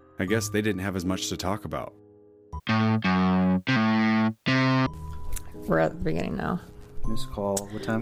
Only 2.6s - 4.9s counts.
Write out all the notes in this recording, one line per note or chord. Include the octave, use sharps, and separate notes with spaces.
A2
F#2
C3
A2
C3